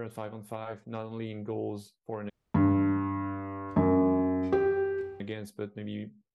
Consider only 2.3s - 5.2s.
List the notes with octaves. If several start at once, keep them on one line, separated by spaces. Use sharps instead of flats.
G2
F#2
G4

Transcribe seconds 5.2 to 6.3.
against but maybe